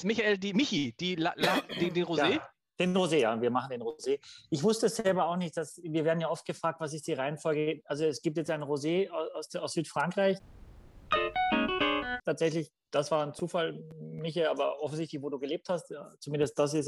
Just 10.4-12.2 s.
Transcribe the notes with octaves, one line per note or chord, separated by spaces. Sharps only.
F4 A4 D5 D#5 D#6
F#5
G#3 A#3 C#4 D#4
F#4
D4 G#4 C5 C#5
B3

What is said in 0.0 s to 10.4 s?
Michael, die Michi, die, La, La, die, die Rosé? Ja. Den Rosé, ja, wir machen den Rosé. Ich wusste selber auch nicht, dass wir werden ja oft gefragt, was ist die Reihenfolge. Also es gibt jetzt einen Rosé aus, aus Südfrankreich.